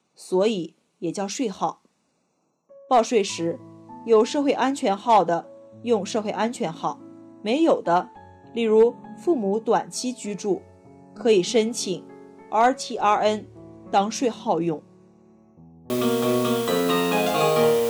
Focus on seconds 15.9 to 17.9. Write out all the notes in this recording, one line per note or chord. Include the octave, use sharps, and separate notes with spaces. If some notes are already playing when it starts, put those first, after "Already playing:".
Already playing: B2
A#3
B2
A#3
F2 B5
F3 A#5
G#2 G#5
F5
D#3
G#4
A#2 A#4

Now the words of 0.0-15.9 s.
所以也叫税号。报税时。有社会安全号的用社会安全号，没有的，例如父母短期居住，可以申请 RTRN 当税号用。